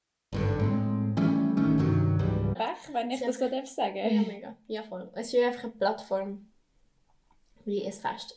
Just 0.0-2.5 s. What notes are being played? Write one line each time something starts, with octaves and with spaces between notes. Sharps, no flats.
G#1 G2 D3
A2 G#3 C4
E3 G3 A3 C#4
A1 D#3 A3 C#4
G2 C3 D#3 F#3
C#2 G#2 E3 G3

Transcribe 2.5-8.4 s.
Pech, wenn ich das so darf sagen. Ja, mega. Ja, voll. Es ist einfach eine Plattform wie ein Fest.